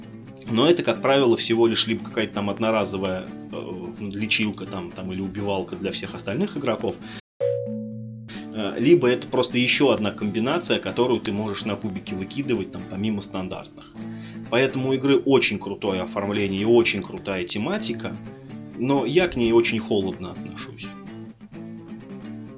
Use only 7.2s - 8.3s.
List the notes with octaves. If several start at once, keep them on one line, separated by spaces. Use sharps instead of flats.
A#2 B4 C#5
A3
A#2